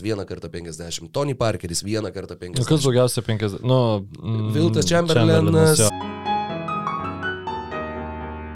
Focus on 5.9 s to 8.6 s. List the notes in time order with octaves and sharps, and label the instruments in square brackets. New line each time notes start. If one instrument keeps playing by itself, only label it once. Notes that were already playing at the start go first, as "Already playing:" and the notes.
Already playing: [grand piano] F#2 G#5
G#3 B5
G#3 G#5
E3 E5
D#6
G#3
C#6
F#2
E6
F#3 F#6
D#2 A5
D#2 D#5
D#2
D#2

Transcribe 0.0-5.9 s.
vieną kartą 50, Tony Parkeris vieną kartą 50. Nu, kas daugiausia 50? Nu, mm, Viltas Chamberlainas